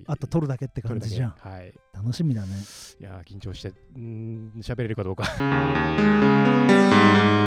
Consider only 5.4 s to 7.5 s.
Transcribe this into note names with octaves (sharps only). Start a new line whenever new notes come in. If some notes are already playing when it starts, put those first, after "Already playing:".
Already playing: C#3
D#2
D#2
G#3
C#3
B3
G3
G#2
G#2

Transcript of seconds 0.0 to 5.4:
あと撮るだけって感じじゃんはい。い楽しみだねやー、緊張して、うーん、喋れるかどうか。